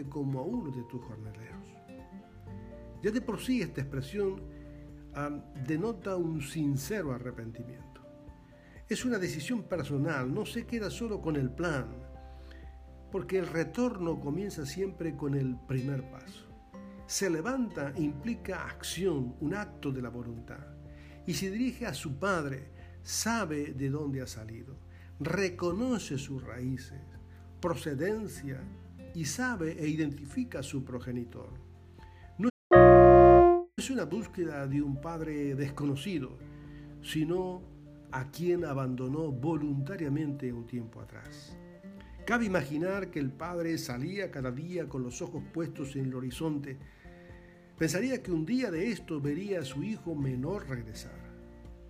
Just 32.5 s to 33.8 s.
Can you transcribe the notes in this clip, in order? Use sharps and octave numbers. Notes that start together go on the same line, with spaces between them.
B1 F4 C#5 D#5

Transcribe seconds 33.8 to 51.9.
es una búsqueda de un padre desconocido, sino a quien abandonó voluntariamente un tiempo atrás. Cabe imaginar que el padre salía cada día con los ojos puestos en el horizonte. Pensaría que un día de esto vería a su hijo menor regresar.